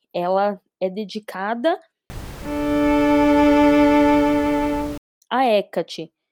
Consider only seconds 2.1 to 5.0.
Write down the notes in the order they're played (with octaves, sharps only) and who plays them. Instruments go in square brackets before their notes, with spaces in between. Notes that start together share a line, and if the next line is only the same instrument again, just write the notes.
[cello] D4 A4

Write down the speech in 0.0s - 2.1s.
ela é dedicada